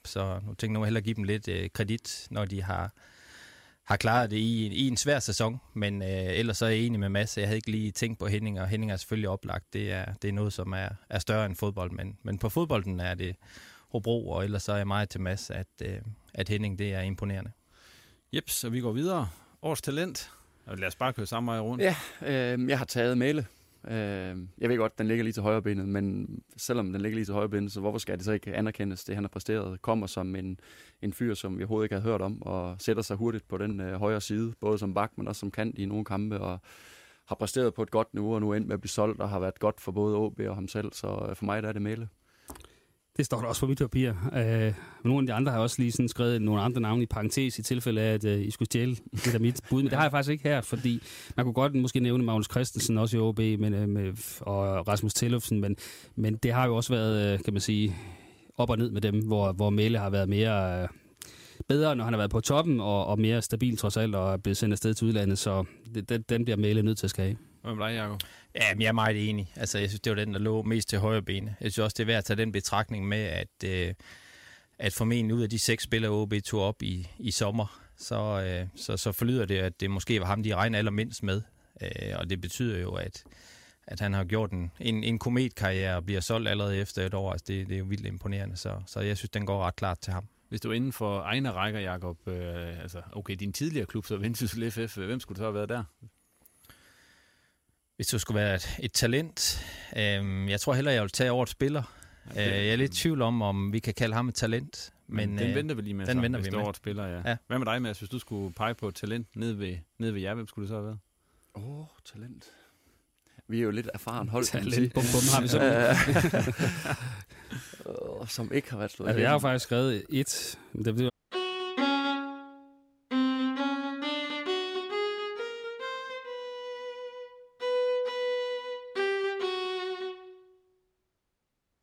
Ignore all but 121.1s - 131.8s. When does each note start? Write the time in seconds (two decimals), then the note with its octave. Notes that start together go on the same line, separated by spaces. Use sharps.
121.32 F#4
121.77 C#4
123.11 C4
123.56 C#4
124.02 D4
124.46 F#4
124.90 G#4
125.36 A#4
125.81 C5
126.26 B4
127.60 B4
128.06 B4
128.95 G4
129.40 F#4